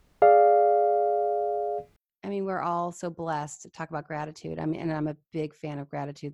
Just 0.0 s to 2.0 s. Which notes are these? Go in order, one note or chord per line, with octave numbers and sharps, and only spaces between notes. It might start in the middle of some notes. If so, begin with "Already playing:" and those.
G#4 D5 F5